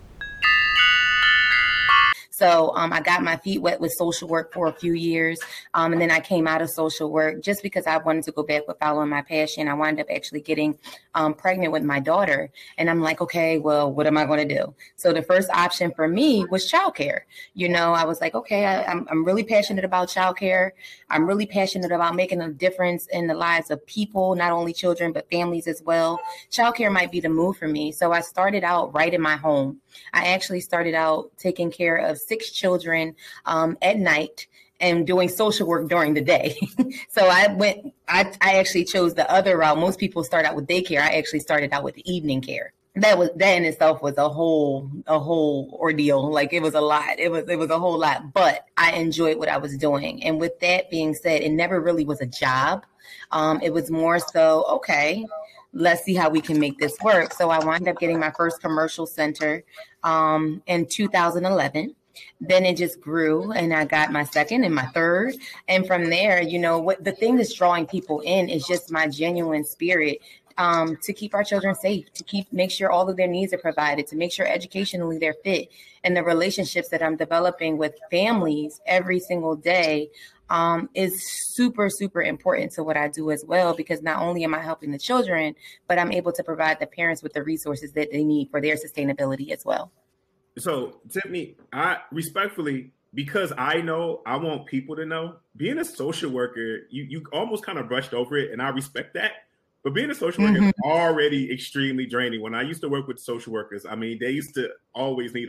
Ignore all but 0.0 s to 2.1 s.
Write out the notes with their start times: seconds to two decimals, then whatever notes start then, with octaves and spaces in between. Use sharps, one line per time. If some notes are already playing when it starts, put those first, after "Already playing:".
0.21 G#6
0.42 D#6 A6 B6 C7 E7 F7
0.76 F#6 C7 C#7 F7 F#7
1.22 F6 A6 F#7 G7
1.51 G#6 B6 C7
1.89 C#6 D6 F6 E7 F#7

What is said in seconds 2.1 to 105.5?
So um, I got my feet wet with social work for a few years. Um, and then I came out of social work just because I wanted to go back with following my passion. I wound up actually getting um, pregnant with my daughter. And I'm like, okay, well, what am I going to do? So the first option for me was childcare. You know, I was like, okay, I, I'm, I'm really passionate about childcare. I'm really passionate about making a difference in the lives of people, not only children, but families as well. Childcare might be the move for me. So I started out right in my home. I actually started out taking care of six children um, at night and doing social work during the day. so I went, I, I actually chose the other route. Most people start out with daycare. I actually started out with evening care that was that in itself was a whole a whole ordeal. Like it was a lot. It was it was a whole lot but i enjoyed what i was doing. And with that being said it never really was a job. Um, it was more so okay let's see how we can make this work. So i wound up getting my first commercial center um, in 2011 then it just grew and i got my second and my third. And from there you know what the thing that's drawing people in is just my genuine spirit um, to keep our children safe, to keep make sure all of their needs are provided, to make sure educationally they're fit, and the relationships that I'm developing with families every single day um, is super super important to what I do as well. Because not only am I helping the children, but I'm able to provide the parents with the resources that they need for their sustainability as well. So, Tiffany, I respectfully because I know I want people to know. Being a social worker, you you almost kind of brushed over it, and I respect that but being a social worker mm-hmm. is already extremely draining. When I used to work with social workers, I mean, they used to always need